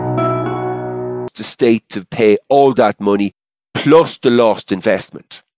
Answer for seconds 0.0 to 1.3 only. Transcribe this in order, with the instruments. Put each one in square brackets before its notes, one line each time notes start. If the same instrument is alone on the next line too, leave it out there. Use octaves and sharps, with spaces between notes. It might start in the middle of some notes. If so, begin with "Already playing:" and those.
Already playing: [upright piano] B1 B2 F#3
[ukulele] E4
F#4